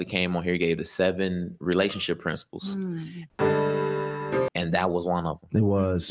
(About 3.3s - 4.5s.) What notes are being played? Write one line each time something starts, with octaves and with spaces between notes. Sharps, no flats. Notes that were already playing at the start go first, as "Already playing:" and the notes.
G2 D3 G#3 D4
C3 F3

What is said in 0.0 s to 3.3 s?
came on here, gave the seven relationship principles, Mm.